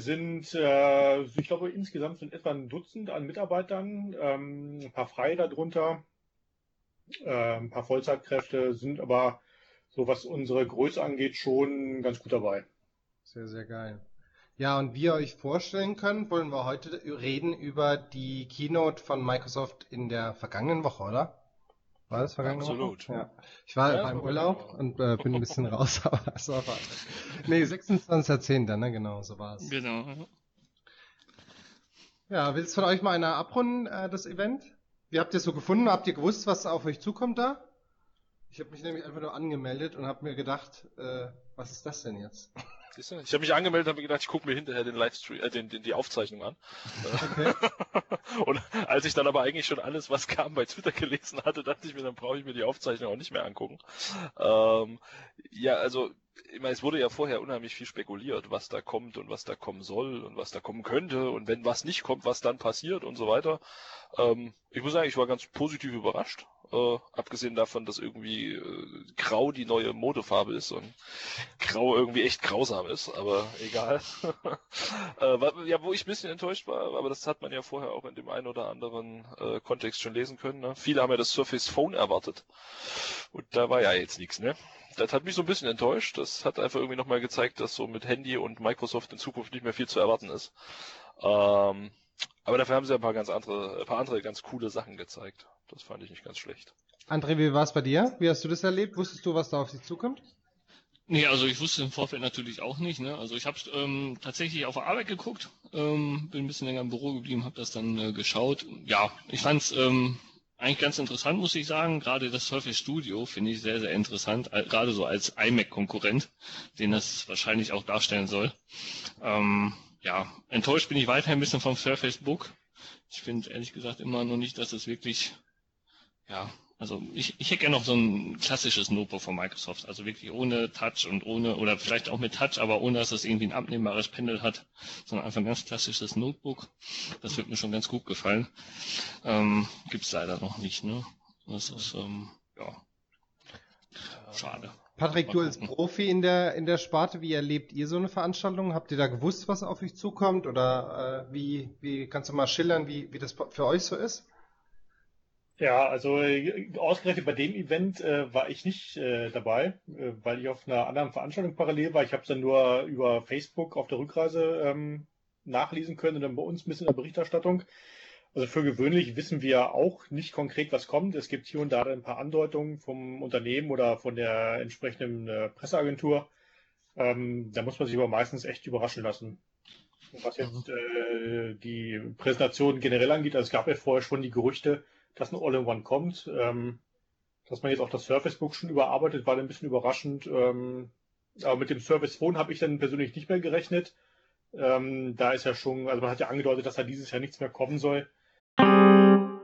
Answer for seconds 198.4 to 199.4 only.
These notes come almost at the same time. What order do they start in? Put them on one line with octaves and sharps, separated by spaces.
C4 G3 G#4